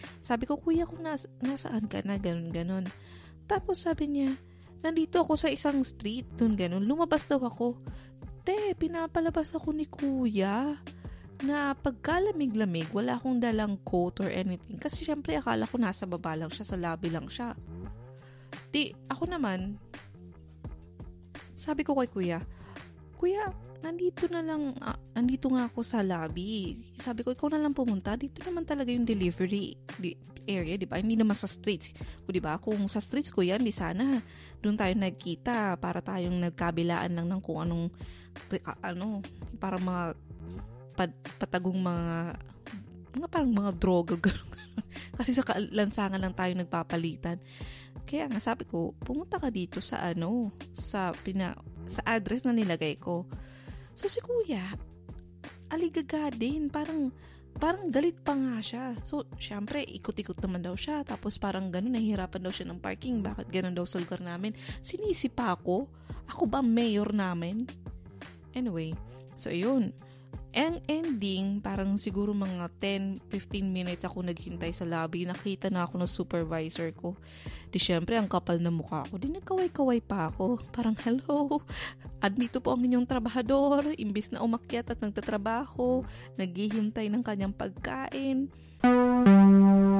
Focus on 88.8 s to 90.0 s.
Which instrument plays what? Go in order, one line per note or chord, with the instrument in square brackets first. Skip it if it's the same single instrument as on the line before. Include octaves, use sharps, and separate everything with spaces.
[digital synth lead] B3
G3